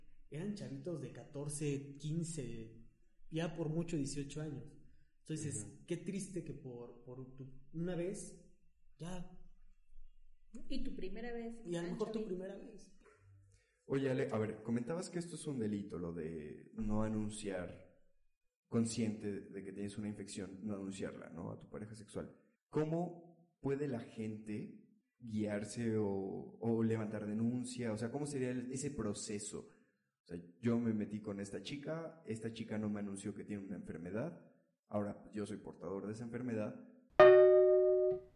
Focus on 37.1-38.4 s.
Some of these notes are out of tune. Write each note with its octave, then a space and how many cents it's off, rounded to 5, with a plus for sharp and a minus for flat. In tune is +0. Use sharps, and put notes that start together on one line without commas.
F#4 +0 D#5 -30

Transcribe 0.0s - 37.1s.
eran chavitos de 14, 15, ya por mucho 18 años. Entonces, qué triste que por, por tu- una vez, ya, Y tu primera vez. y a lo mejor tu primera vez. Oye, Ale, a ver, comentabas que esto es un delito, lo de no anunciar consciente de que tienes una infección, no anunciarla, ¿no? A tu pareja sexual. ¿Cómo puede la gente guiarse o, o levantar denuncia? O sea, ¿cómo sería el- ese proceso? O sea, yo me metí con esta chica, esta chica no me anunció que tiene una enfermedad, ahora yo soy portador de esa enfermedad.